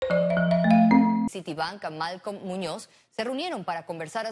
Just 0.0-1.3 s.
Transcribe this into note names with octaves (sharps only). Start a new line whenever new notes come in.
C5
F3 D5
E5
F3
E5
A3
F5
C4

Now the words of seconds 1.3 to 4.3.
Citibank, Malcolm Muñoz. Se reunieron para conversar